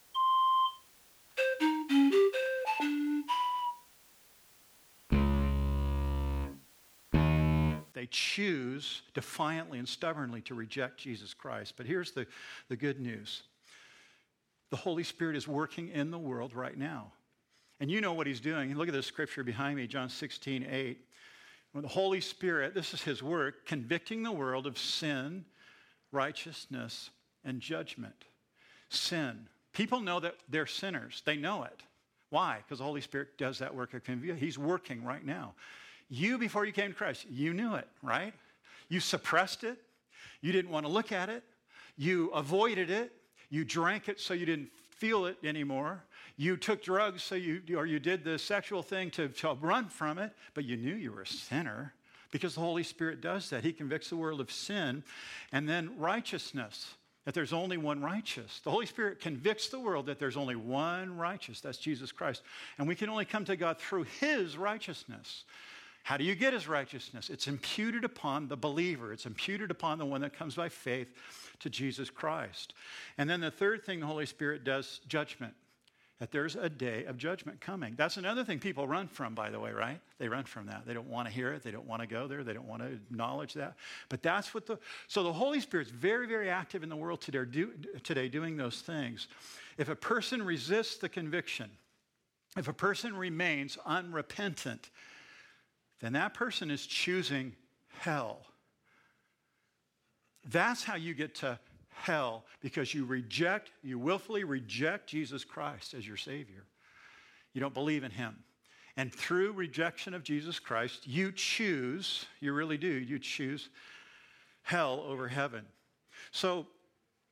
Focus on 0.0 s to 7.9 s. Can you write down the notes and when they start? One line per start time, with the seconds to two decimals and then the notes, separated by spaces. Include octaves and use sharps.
0.14 C6
1.38 C5
1.60 D#4
1.89 C#4
2.12 G4
2.33 C5
2.66 A5
2.81 D4
3.28 B5
5.12 C#2
7.14 D#2